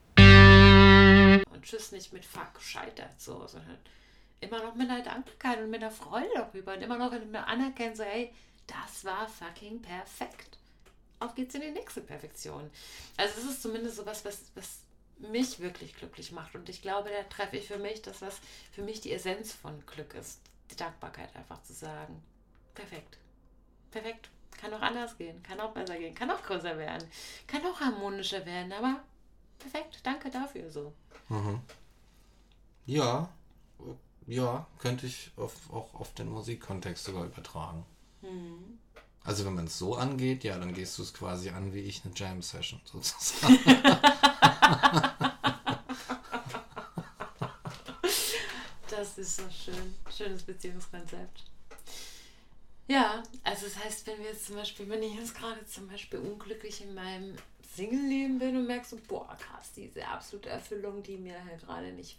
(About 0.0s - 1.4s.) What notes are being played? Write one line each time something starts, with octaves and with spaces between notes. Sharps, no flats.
G1 G3